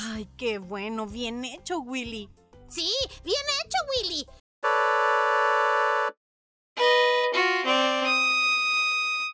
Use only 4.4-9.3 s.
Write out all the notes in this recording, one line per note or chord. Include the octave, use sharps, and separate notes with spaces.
A4 B4 C#5 D5
B4 D#5
F4 F#4
C4 D5
D#6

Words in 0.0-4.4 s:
Ay, qué bueno, bien hecho, Willy. Sí, bien hecho, Willy.